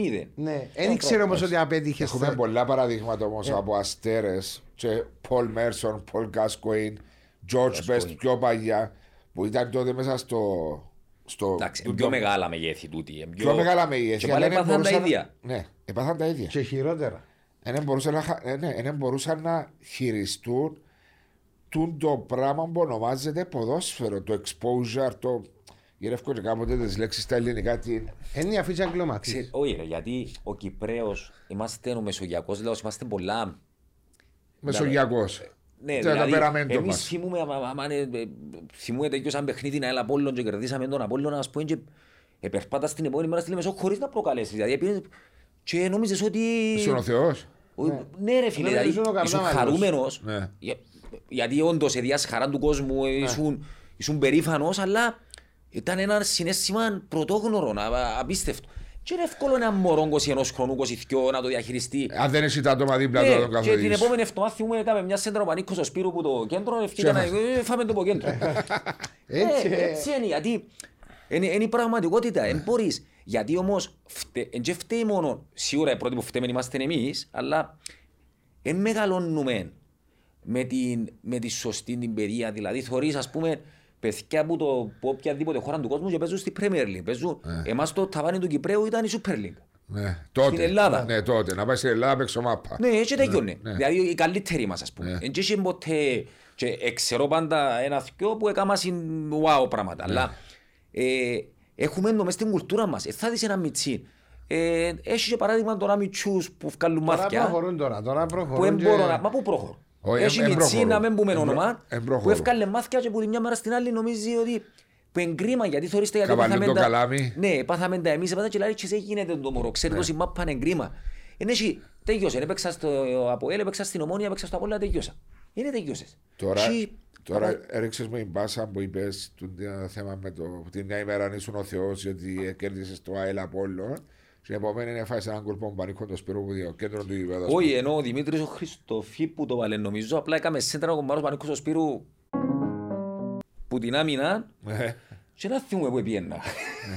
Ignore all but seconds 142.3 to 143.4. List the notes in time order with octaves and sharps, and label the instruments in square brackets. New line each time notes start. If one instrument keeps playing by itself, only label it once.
[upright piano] E1 E2 B2 C#4
C4
C#3 C#4
G#2 G#3
G3
B2 G3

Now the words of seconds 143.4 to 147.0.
που την άμυνα Ναι. και να θυμούμε που πιένα.